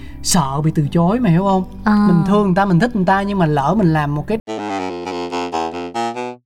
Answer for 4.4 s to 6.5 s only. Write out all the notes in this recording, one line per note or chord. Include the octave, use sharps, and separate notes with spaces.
A2
G#2
G2
F#2
F2
F#2
F2
F2
E2
F2
A#2
B2